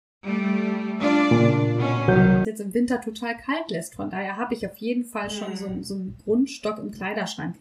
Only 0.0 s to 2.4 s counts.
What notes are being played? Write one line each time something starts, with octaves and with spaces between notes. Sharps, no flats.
G3 A3
D4 F4 D5
A#2 C#3
B2 C#4
C2 D#3 F#3 G6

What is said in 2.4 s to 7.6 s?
jetzt im Winter total kalt lässt. Von daher habe ich auf jeden Fall schon so, so einen Grundstock im Kleiderschrank